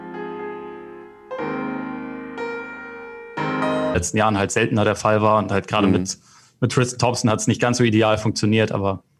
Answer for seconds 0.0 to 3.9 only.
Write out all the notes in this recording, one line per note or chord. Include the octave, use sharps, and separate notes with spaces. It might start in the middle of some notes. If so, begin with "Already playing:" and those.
Already playing: G#2 F3 C4
G#4
G#4
C5
D#2 D#3 G#3 C4 A#4
A#4
F2 D#3 G#3 C4 A#4
D#5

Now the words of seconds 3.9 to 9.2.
letzten Jahren halt seltener der Fall war. Und halt gerade mhm. mit, mit Tristan Thompson hat es nicht ganz so ideal funktioniert, aber